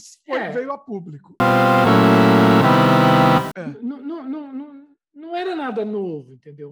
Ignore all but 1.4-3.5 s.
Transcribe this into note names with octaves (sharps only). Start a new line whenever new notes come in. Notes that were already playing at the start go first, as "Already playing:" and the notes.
Already playing: B2 G3 C4 F4
A#2 F#3 A3 C#4 E4
C3 D#3 G3 B3 E4